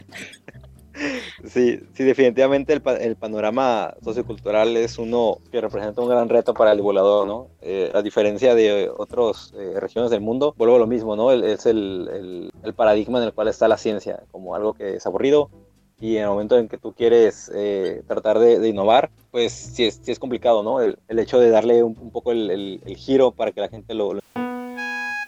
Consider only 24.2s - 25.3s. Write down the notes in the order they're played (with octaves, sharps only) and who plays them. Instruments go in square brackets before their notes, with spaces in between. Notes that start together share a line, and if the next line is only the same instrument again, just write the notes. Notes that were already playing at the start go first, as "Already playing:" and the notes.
[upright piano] B3
[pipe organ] G#5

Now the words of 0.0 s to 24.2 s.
Sí, sí, definitivamente el, el, panorama sociocultural es uno que representa un gran reto para el divulgador, ¿no? Eh, a diferencia de otras eh, regiones del mundo, vuelvo a lo mismo, ¿no? El, es el, el, paradigma en el cual está la ciencia, como algo que es aburrido y en el momento en que tú quieres eh, tratar de, de, innovar, pues sí es, sí es complicado, ¿no? El, hecho de darle un, un poco el, giro para que la gente lo, lo